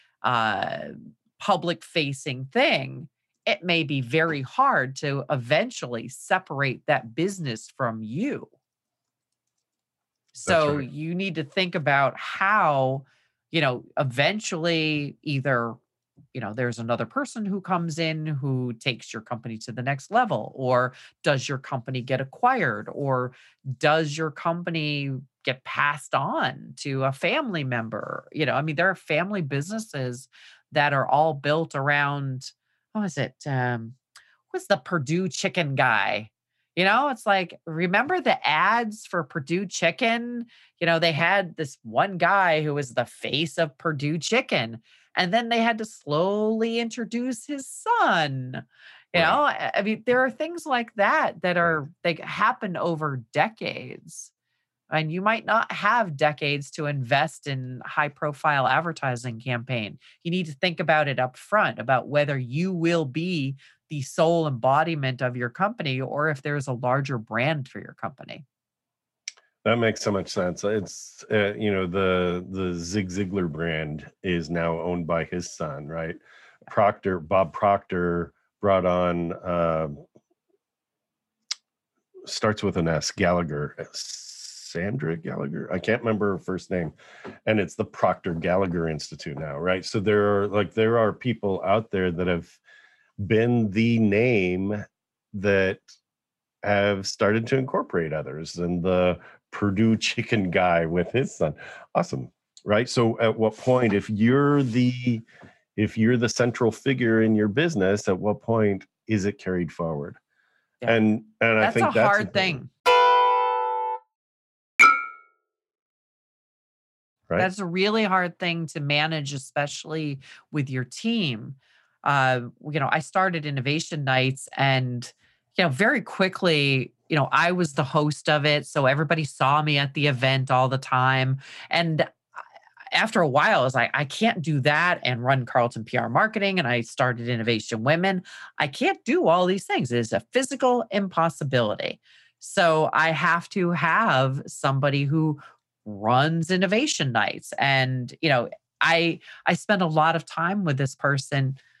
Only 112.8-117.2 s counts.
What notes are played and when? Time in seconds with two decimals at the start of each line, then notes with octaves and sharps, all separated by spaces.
112.86 G4 A4 B4 F5
114.80 E6 F6 C#7 D7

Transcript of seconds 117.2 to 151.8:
Right? That's a really hard thing to manage, especially with your team. Uh, you know, I started innovation nights and you know, very quickly you know, I was the host of it. So everybody saw me at the event all the time. And after a while, I was like, I can't do that and run Carlton PR marketing. And I started Innovation Women. I can't do all these things. It is a physical impossibility. So I have to have somebody who runs innovation nights. And, you know, I I spend a lot of time with this person